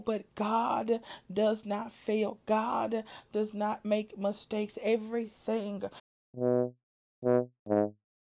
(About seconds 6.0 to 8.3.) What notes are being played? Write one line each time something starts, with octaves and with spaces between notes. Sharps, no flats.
B2
B2
G#2